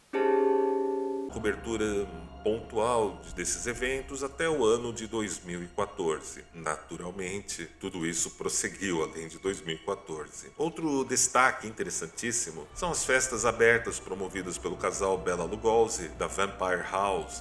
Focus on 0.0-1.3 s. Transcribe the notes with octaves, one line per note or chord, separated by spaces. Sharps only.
C#4 D#4 G4 G#4 C5 A5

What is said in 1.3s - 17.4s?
cobertura pontual desses eventos até o ano de 2014. Naturalmente, tudo isso prosseguiu além de 2014. Outro destaque interessantíssimo são as festas abertas promovidas pelo casal Bela Lugosi, da Vampire House,